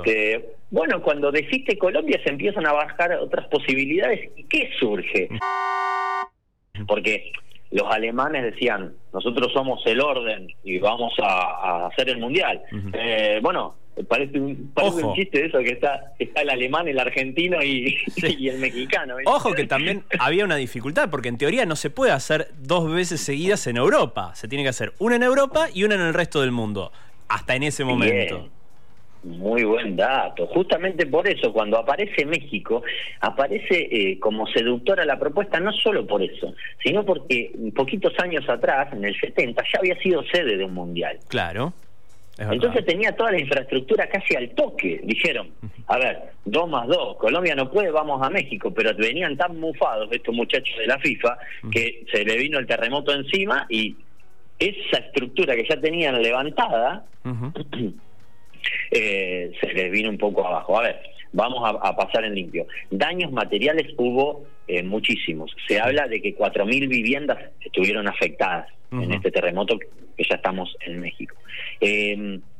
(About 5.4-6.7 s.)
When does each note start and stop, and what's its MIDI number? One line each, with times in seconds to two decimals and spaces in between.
5.41 6.22 67
5.41 6.22 78
5.41 6.22 82
5.41 6.22 84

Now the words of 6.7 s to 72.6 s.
Porque los alemanes decían, nosotros somos el orden y vamos a, hacer el mundial. eh, bueno, Parece un, parece un chiste eso que está, está el alemán, el argentino y, y el mexicano. Ojo que también había una dificultad, porque en teoría no se puede hacer dos veces seguidas en Europa. Se tiene que hacer una en Europa y una en el resto del mundo. Hasta en ese momento. Muy buen dato. Justamente por eso, cuando aparece México, aparece eh, como seductora la propuesta, no solo por eso, sino porque poquitos años atrás, en el 70, ya había sido sede de un mundial. Claro. Entonces tenía toda la infraestructura casi al toque. Dijeron, a ver, dos más dos, Colombia no puede, vamos a México, pero venían tan mufados estos muchachos de la FIFA que se le vino el terremoto encima y esa estructura que ya tenían levantada eh, se les vino un poco abajo. A ver, vamos a, pasar en limpio. Daños materiales hubo eh, muchísimos. Se habla de que 4.000 viviendas estuvieron afectadas en este terremoto que ya estamos en México. Eh,